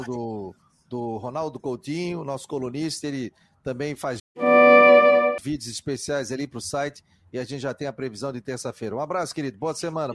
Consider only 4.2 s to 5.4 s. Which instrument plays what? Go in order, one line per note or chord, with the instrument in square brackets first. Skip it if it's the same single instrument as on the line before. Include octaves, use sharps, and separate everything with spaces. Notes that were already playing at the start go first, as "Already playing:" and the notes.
[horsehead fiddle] B3 D5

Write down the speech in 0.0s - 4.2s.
do, do Ronaldo Coutinho, nosso colunista. Ele também faz